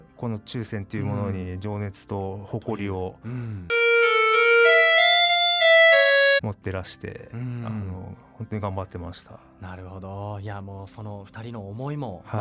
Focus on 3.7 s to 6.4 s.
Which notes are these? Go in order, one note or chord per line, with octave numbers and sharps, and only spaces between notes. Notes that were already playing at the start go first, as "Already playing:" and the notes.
Already playing: A#4
A4
A#4
E5
F5
F5
E5
C#5